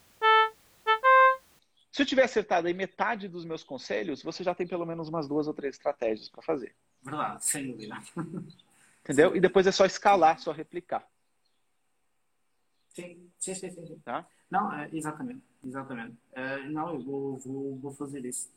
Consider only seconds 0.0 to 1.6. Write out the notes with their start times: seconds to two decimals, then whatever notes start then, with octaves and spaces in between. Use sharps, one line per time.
0.22 A4
0.87 A4
1.04 C5